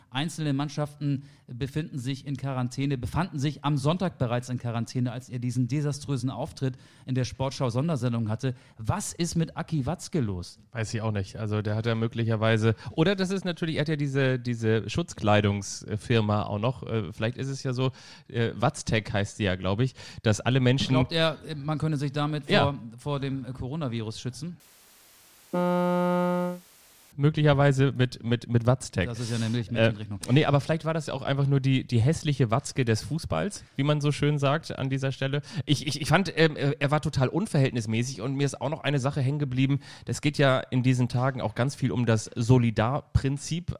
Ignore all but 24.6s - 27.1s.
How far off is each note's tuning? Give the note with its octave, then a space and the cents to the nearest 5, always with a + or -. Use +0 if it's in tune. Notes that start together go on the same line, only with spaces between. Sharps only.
F3 +30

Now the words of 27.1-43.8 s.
Möglicherweise mit, mit, mit Watztec. Das ist ja nämlich Milchrechnung. Äh, nee, aber vielleicht war das ja auch einfach nur die, die hässliche Watzke des Fußballs, wie man so schön sagt an dieser Stelle. Ich, ich, ich fand, ähm, er war total unverhältnismäßig und mir ist auch noch eine Sache hängen geblieben. Das geht ja in diesen Tagen auch ganz viel um das Solidarprinzip.